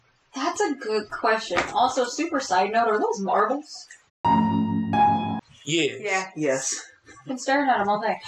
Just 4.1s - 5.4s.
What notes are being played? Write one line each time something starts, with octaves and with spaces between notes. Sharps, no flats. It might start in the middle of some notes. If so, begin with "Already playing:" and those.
G#2 F3 A3 C#4 A#5
G#5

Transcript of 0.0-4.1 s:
that's a good question. Also, super side note: Are those marbles?